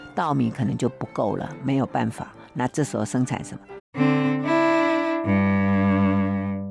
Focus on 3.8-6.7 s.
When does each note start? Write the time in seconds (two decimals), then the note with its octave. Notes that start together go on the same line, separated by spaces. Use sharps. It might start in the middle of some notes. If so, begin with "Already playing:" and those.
3.95 D3 C4
4.41 D4 E4
5.25 G2